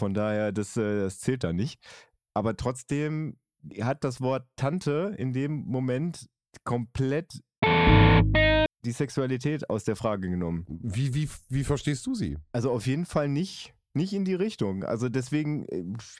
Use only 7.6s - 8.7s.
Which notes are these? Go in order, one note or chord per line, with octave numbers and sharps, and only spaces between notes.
E2 A4
G#1
D#4